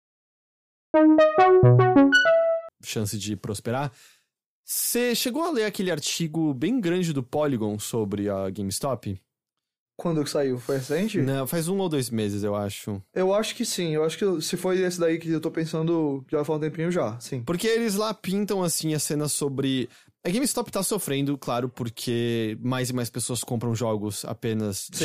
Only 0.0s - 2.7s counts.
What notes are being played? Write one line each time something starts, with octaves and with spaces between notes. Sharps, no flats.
D#4
D#5
F#4
B2
F#4
C#4
F#6
E5